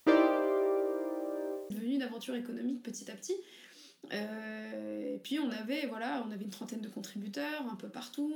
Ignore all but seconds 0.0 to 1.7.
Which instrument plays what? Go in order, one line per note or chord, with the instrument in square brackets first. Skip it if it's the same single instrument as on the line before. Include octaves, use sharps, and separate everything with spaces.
[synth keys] D#4 E4 G4 A#4 C5 D5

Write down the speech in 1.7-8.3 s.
devenu une aventure économique petit à petit. Euh, et puis on avait, voilà, on avait une trentaine de contributeurs un peu partout,